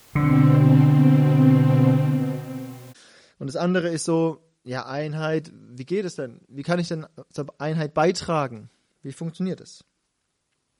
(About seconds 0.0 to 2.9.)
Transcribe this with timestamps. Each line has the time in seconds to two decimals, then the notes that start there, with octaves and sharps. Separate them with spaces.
0.15 B2 D3 C4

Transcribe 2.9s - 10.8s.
Und das andere ist so, ja, Einheit, wie geht es denn? Wie kann ich denn zur Einheit beitragen? Wie funktioniert es?